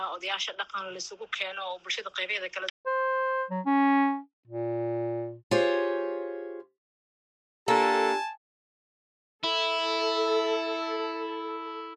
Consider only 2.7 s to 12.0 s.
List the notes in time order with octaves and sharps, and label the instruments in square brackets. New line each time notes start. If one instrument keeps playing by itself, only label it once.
[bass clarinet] C5
F#3
C#4
A#2
[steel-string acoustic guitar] F4 G4 G#4 C5 C#5
[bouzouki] A#3 [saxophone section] D4 F4 A4 [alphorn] G4 [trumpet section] G#5 A5
[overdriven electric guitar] E4 [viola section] A4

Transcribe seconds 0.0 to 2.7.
odayaasha dhaqan laisugu keeno oo bulshada qaybaheeda kala